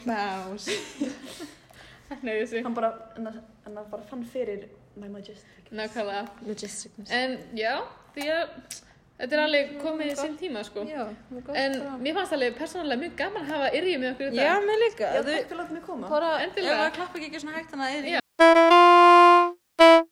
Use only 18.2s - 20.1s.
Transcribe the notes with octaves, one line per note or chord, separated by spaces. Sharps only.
E4
E4
F4
E4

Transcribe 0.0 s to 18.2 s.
Bás. Hneyði sig. Hann bara, en að- en að bara fann fyrir My Majestic. Nákvæmlega. Majesticness. En já, því að þetta er alveg komið í sinn tíma, sko. Já, það er gott. En bara. mér fannst alveg persónulega mjög gaman að hafa yrjið með okkur í Já, dag. mér líka. Já, Þú- takk fyrir að láta mig koma. Bara, Endilega. ef það klappa ekki svona hægt hann að eða Já.